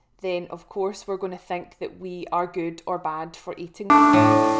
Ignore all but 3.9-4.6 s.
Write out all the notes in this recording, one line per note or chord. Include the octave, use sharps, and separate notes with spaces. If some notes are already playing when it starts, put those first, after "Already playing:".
Already playing: A3 D4
A2